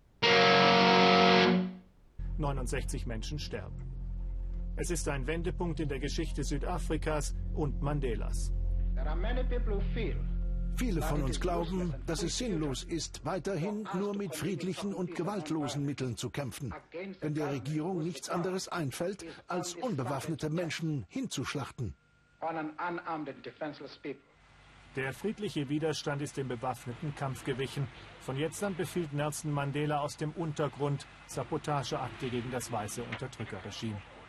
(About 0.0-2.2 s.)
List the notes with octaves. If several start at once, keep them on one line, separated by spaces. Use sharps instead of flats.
F#3 A#3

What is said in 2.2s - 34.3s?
69 Menschen sterben. Es ist ein Wendepunkt in der Geschichte Südafrikas und Mandelas. There are many people who feel Viele von uns glauben, dass es sinnlos ist, weiterhin nur mit friedlichen und gewaltlosen Mitteln zu kämpfen, wenn der Regierung nichts anderes einfällt, als unbewaffnete Menschen hinzuschlachten. Der friedliche Widerstand ist dem bewaffneten Kampf gewichen. Von jetzt an befiehlt Nelson Mandela aus dem Untergrund Sabotageakte gegen das weiße Unterdrückerregime.